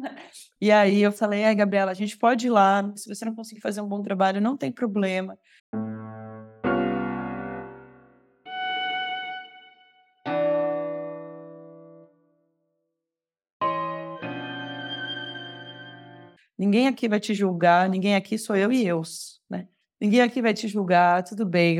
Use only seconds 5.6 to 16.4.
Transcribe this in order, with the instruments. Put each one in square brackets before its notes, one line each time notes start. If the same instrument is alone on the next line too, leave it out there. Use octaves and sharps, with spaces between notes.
[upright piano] A2
C2 B3 C#4 F4 C#6 F6
[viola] F#5
[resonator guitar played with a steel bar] E3 D4 F#5
[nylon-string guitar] E3 C#5 [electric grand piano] D#5 [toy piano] C6
[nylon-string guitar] B2 C#4 [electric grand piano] F3 D4 D#7 [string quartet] G6